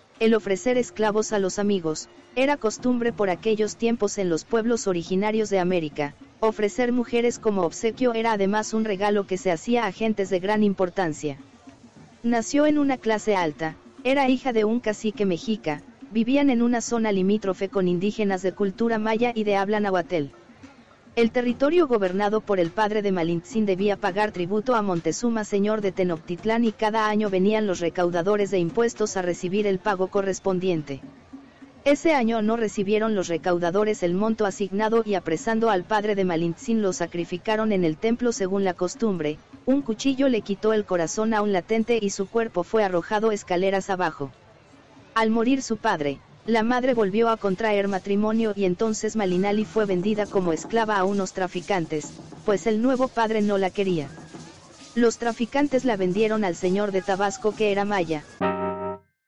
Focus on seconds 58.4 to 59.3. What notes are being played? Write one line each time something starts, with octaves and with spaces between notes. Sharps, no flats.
F#2 G4 D#5 A#5 E6